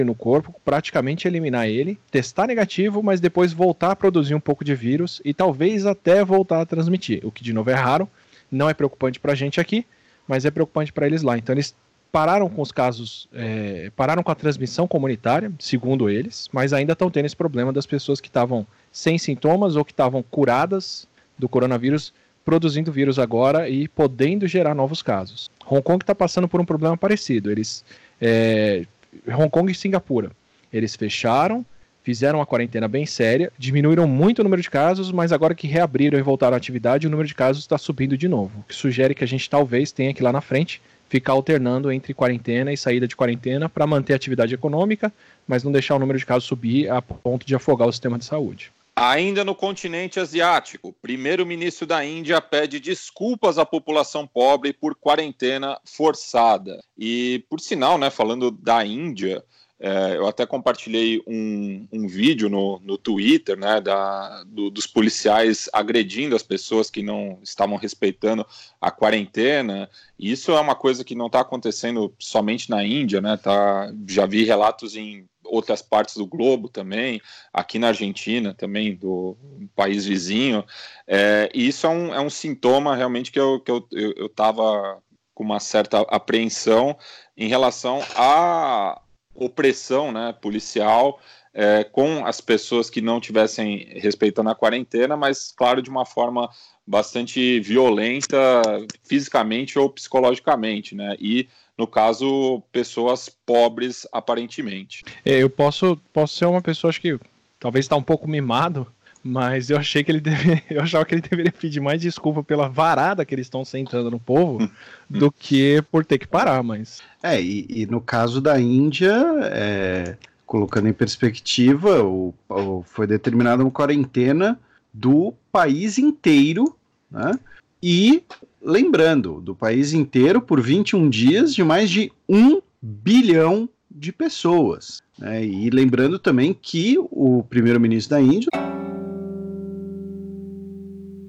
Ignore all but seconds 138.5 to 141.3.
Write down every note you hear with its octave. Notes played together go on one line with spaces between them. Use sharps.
F2 G3 C#4 E5 F#5